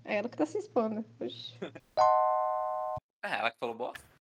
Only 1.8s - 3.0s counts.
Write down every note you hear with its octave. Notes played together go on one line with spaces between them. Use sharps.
D#5 F#5 A5 C6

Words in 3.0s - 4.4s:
É, ela que falou bosta.